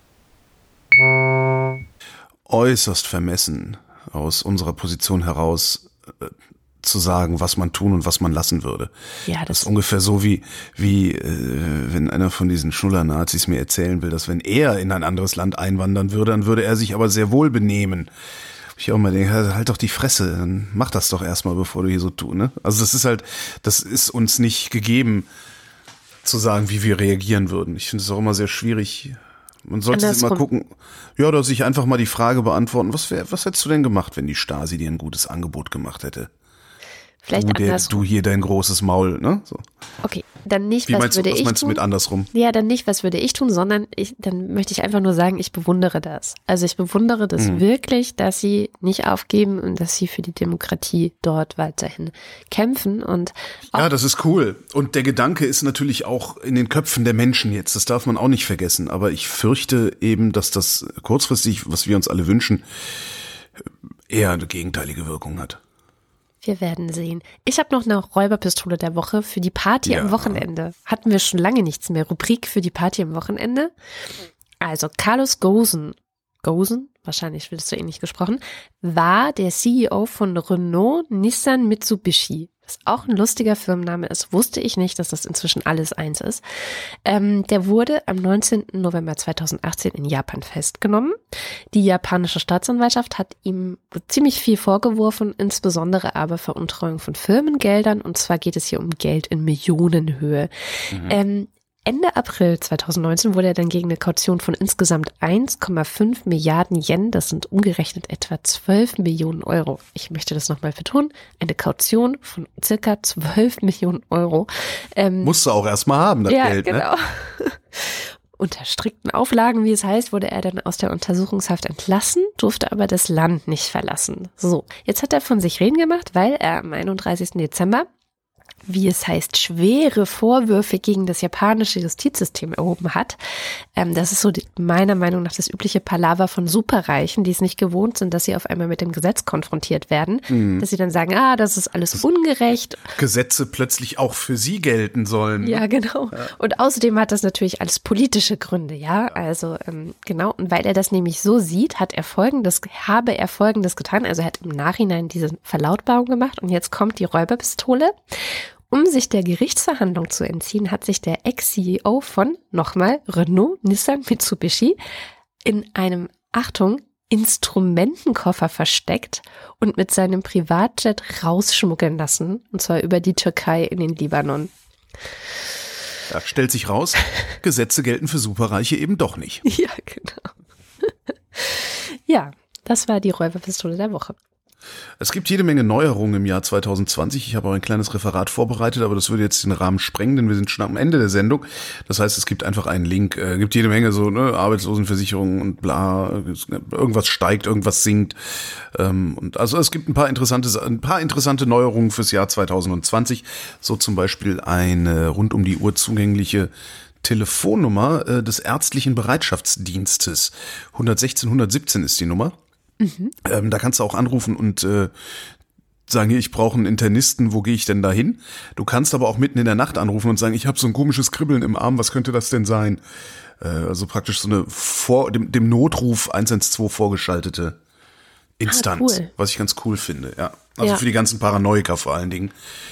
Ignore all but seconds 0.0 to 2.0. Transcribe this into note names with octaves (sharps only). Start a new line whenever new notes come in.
C3 C#7